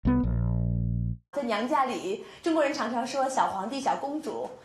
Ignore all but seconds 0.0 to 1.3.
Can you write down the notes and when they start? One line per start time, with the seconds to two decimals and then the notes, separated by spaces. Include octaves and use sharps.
0.05 C2 B3
0.23 A#1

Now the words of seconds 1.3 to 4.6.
在娘家里，中国人常常说小皇帝、小公主。